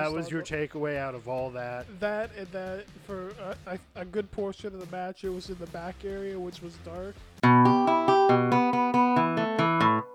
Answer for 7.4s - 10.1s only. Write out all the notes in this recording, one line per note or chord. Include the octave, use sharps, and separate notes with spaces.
B2
G4
E4
G4
B2
B3
B3
B3
E3
A3
E3
A2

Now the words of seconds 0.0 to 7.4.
That was on. your takeaway out of all that. That and that for a, a, a good portion of the match, it was in the back area, which was dark,